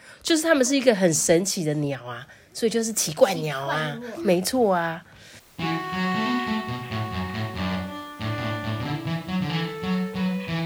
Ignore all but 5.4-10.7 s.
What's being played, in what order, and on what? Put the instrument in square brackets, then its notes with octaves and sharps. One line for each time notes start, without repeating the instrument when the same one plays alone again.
[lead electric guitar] E3 [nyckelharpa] F#4
[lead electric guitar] F#3
A3
B3
A3
B2
[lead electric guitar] A2 [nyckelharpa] F#4
[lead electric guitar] F#2
A2
[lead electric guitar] F#2 [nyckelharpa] D4
[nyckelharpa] D4
[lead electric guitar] A2 [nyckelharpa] D4
[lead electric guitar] B2
A2
A2
B2
[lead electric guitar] D3 [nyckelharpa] E4
[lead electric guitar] E3
F#3
D3
[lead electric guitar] E3 [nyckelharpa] A4
[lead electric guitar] F#3
[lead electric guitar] F#3 [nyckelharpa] B4
[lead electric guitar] E3